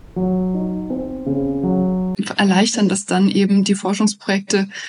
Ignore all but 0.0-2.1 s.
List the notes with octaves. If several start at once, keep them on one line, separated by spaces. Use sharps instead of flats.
F#3
D#4
C4
C#3
F#3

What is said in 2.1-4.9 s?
erleichtern, dass dann eben die Forschungsprojekte